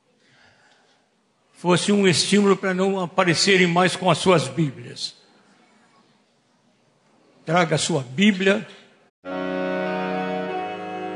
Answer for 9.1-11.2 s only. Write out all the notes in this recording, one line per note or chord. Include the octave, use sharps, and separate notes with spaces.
F#2 D#3 F#3 C#4
D#4
F#4
G#2 D#3 F#3 F#4
F#4